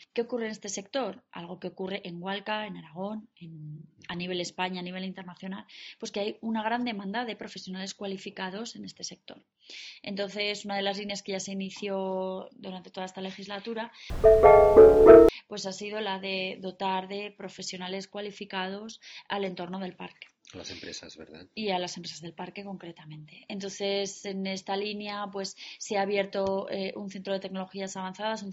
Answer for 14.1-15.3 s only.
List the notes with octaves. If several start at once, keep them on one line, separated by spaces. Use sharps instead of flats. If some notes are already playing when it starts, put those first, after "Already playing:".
A4 E5
G#4 B4 D#5 F5 G5 A5
D4 F#4 A4 B4 C#5
E4 F#4 A4 A#4 E5